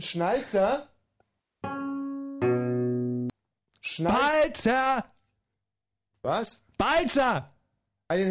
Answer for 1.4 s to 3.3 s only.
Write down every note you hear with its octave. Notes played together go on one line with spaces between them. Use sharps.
C#4
B2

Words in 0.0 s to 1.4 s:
Schnalzer?